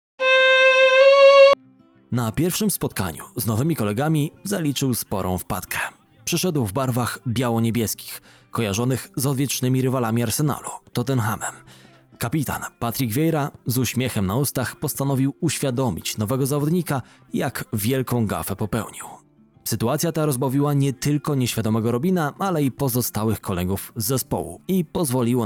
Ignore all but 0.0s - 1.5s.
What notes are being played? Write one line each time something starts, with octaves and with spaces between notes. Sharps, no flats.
C5
C#5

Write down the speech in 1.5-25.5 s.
Na pierwszym spotkaniu z nowymi kolegami zaliczył sporą wpadkę. Przyszedł w barwach biało-niebieskich, kojarzonych z odwiecznymi rywalami Arsenalu, Tottenhamem. Kapitan Patrick Vieira z uśmiechem na ustach postanowił uświadomić nowego zawodnika, jak wielką gafę popełnił. Sytuacja ta rozbawiła nie tylko nieświadomego Robina, ale i pozostałych kolegów z zespołu i pozwoliło